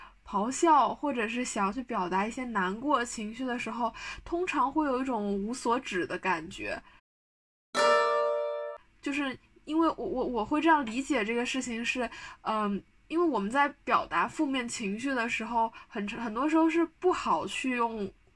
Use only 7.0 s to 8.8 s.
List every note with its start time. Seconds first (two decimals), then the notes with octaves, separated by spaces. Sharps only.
7.75 A#4 D5 E5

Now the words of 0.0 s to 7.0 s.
咆哮，或者是想要去表达一些难过情绪的时候，通常会有一种无所指的感觉，